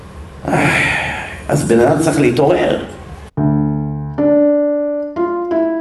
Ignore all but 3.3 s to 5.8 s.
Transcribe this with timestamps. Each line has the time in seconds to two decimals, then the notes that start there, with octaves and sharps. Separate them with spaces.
3.37 D2
4.18 D4
5.16 F4
5.51 E4